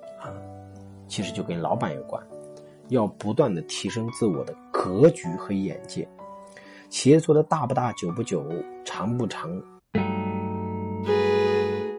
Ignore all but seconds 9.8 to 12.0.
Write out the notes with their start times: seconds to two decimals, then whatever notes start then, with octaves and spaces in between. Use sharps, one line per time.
9.95 G2 F#3 G3 A3 D#4
11.06 F#4 G#4 B4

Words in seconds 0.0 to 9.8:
啊，其实就跟老板有关，要不断的提升自我的格局和眼界。企业做的大不大、久不久、长不长。